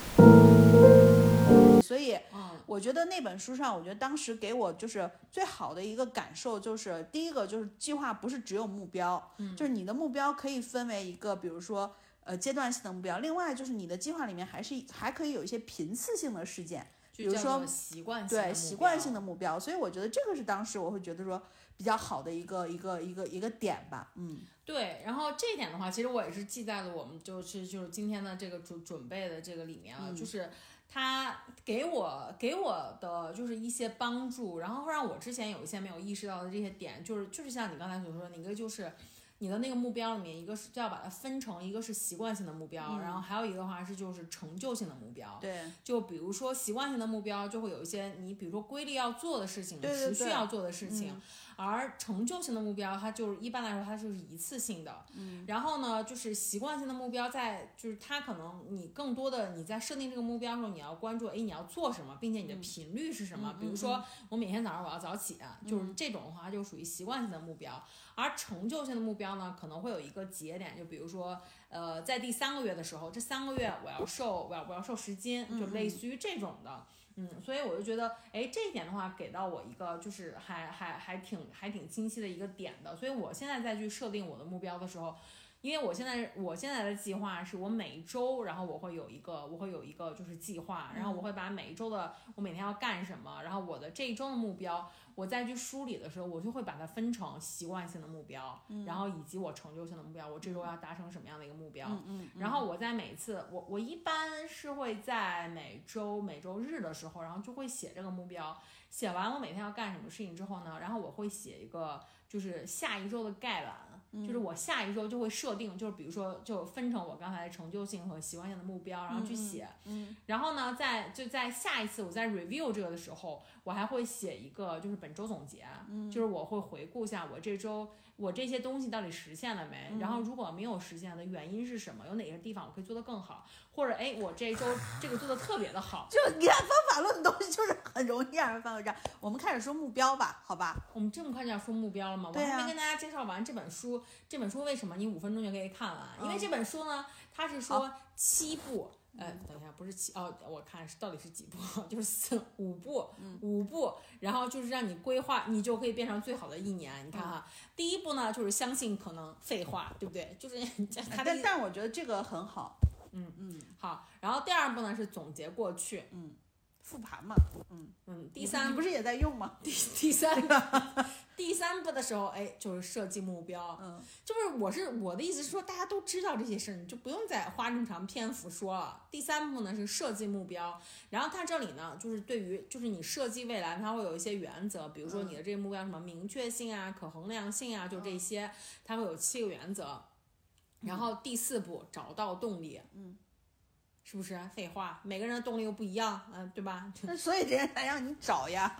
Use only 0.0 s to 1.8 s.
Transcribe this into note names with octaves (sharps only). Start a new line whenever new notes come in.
A2 E3 A#3 A#4
A#4
C5
D3 G3 A#3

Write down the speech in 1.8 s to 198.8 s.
所以，我觉得那本书上，我觉得当时给我就是最好的一个感受，就是第一个就是计划不是只有目标，就是你的目标可以分为一个，比如说。呃，阶段性的目标，另外就是你的计划里面还是还可以有一些频次性的事件，比如说习惯对习惯性的目标，所以我觉得这个是当时我会觉得说比较好的一个一个一个一个点吧，嗯，对，然后这一点的话，其实我也是记在了我们就是就是今天的这个准准备的这个里面啊，就是他给我给我的就是一些帮助，然后让我之前有一些没有意识到的这些点，就是就是像你刚才所说的，那个就是。你的那个目标里面，一个是就要把它分成，一个是习惯性的目标，然后还有一个话是就是成就性的目标。对，就比如说习惯性的目标，就会有一些你比如说规律要做的事情，持续要做的事情。而成就性的目标，它就是一般来说它就是一次性的。嗯，然后呢，就是习惯性的目标，在就是它可能你更多的你在设定这个目标的时候，你要关注，哎，你要做什么，并且你的频率是什么？比如说我每天早上我要早起，就是这种的话，就属于习惯性的目标。而成就性的目标呢，可能会有一个节点，就比如说，呃，在第三个月的时候，这三个月我要瘦，我要我要瘦十斤，就类似于这种的。嗯，所以我就觉得，哎，这一点的话，给到我一个就是还还还挺还挺清晰的一个点的。所以我现在再去设定我的目标的时候。因为我现在我现在的计划是我每周，然后我会有一个我会有一个就是计划，然后我会把每一周的我每天要干什么，然后我的这一周的目标，我再去梳理的时候，我就会把它分成习惯性的目标，然后以及我成就性的目标，我这周要达成什么样的一个目标，然后我在每次我我一般是会在每周每周日的时候，然后就会写这个目标，写完我每天要干什么事情之后呢，然后我会写一个。就是下一周的概览，就是我下一周就会设定，就是比如说就分成我刚才成就性和习惯性的目标，然后去写。嗯，然后呢，在就在下一次我在 review 这个的时候，我还会写一个就是本周总结，就是我会回顾一下我这周。我这些东西到底实现了没？然后如果没有实现的原因是什么？有哪些地方我可以做得更好？或者哎，我这一周这个做的特别的好。就你看方法论的东西，就是很容易让人犯这我们开始说目标吧，好吧？我们这么快就要说目标了吗？我还没跟大家介绍完这本书。这本书为什么你五分钟就可以看完？因为这本书呢，它是说七步。哎，等一下，不是七哦，我看是到底是几步？就是四五步，五步，然后就是让你规划，你就可以变成最好的一年。你看哈，第一步呢就是相信可能，废话，对不对？就是他但但我觉得这个很好，嗯嗯，好。然后第二步呢是总结过去，嗯。复盘嘛，嗯嗯，第三你不是也在用吗？第第三第三步的时候，哎，就是设计目标，嗯，就是我是我的意思是说，大家都知道这些事儿，你就不用再花这么长篇幅说了。第三步呢是设计目标，然后它这里呢就是对于就是你设计未来，它会有一些原则，比如说你的这个目标什么明确性啊、可衡量性啊，就这些，它会有七个原则。然后第四步找到动力，嗯。是不是废话？每个人的动力又不一样，嗯，对吧？那所以这人才让你找呀。